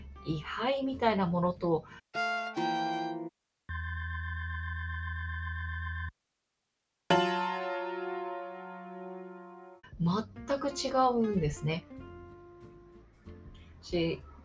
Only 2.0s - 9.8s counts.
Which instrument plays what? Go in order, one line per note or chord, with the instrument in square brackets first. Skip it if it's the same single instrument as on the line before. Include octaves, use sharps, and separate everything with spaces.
[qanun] A3 [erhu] F5
[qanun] E3 F3 A#3 [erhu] G5
[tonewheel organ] E2 C6 G6 A6
[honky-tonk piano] F#3 F4 A5 F#7